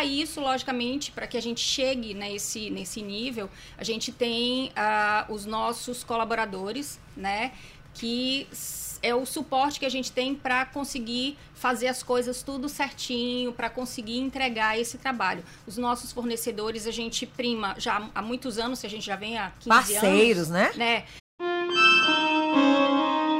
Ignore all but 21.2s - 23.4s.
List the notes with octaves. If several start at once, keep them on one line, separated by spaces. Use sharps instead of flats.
F4
E6 G6
D#4
C#4 C5
D#4